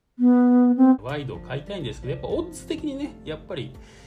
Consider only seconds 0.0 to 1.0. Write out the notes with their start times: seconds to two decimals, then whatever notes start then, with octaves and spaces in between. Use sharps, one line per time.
0.19 B3
0.77 C4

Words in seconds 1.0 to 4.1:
ワイドを買いたいんですけどやっぱオッズ的にねやっぱり